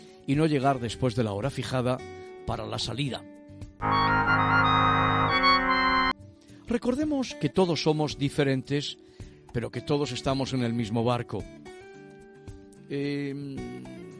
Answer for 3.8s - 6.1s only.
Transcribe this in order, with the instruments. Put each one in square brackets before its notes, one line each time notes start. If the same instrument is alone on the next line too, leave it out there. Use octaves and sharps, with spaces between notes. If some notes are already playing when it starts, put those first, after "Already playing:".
Already playing: [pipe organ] G#2 D#3 G#3 C4 D#4
[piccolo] C#6
F6
[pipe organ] G#2 D#3 F#3 C4 [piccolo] F6
[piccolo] D#6
F6
D#6
[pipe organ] F#3 C4 F#4 C5 [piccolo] C#6
[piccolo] C#6
C6